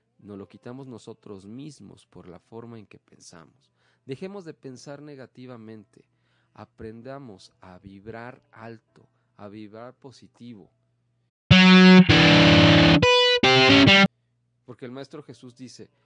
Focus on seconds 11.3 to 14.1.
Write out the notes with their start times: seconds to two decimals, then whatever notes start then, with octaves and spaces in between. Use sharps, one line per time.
11.51 F#3
12.10 E3 D4
13.03 B4
13.44 G4 C5
13.70 C#4 G4
13.88 G3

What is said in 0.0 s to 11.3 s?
nos lo quitamos nosotros mismos por la forma en que pensamos. Dejemos de pensar negativamente, aprendamos a vibrar alto, a vibrar positivo.